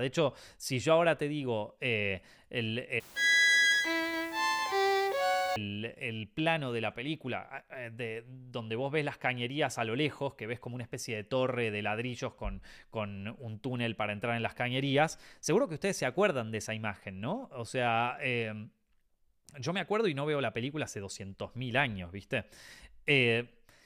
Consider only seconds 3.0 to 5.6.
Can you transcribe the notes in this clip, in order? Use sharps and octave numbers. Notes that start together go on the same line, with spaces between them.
G#6 B6
E4
A5 C6
G4
C#5 F#5